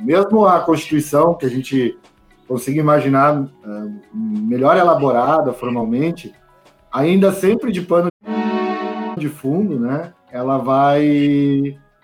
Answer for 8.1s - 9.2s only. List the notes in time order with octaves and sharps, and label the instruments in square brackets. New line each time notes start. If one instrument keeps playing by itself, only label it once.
[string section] G#3 A3 D#4 F#4